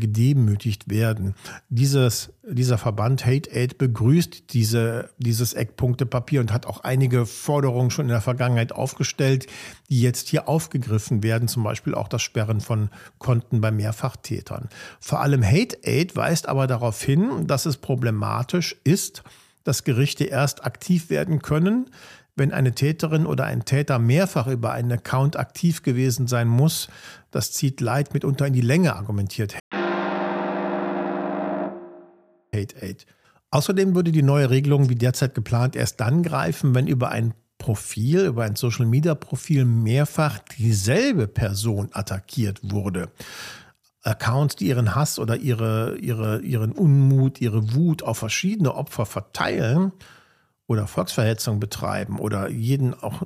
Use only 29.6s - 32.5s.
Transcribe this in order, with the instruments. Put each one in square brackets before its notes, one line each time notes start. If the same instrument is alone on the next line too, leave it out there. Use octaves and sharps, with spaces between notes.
[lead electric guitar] G2 F3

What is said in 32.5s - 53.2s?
Hate Aid. Außerdem würde die neue Regelung wie derzeit geplant erst dann greifen, wenn über ein Profil, über ein Social Media Profil mehrfach dieselbe Person attackiert wurde. Accounts, die ihren Hass oder ihre, ihre, ihren Unmut, ihre Wut auf verschiedene Opfer verteilen, oder Volksverhetzung betreiben oder jeden auch